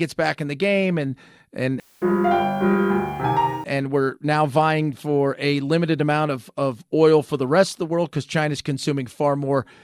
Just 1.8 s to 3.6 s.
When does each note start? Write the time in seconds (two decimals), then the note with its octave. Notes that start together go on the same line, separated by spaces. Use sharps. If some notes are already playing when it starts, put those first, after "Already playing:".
2.02 G2 F3 G#3
2.24 F5
2.31 G1 G5
2.61 G2 F3 G#3
2.90 D2
3.19 C3 D#3 G#5
3.37 A#5